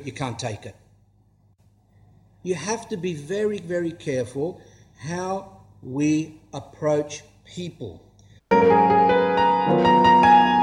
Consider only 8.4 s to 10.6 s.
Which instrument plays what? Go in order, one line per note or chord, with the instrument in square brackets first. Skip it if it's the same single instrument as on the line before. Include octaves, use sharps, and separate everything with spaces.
[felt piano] G#2 F#3 A#3 C#4 [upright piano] A#4
[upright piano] A#4
G#4
G#4
B4
A#5
[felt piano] D#3 F#3 B3 F4 B4
[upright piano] A#5
A#5
G#5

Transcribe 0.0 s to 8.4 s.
it, you can't take it. You have to be very, very careful how we approach people.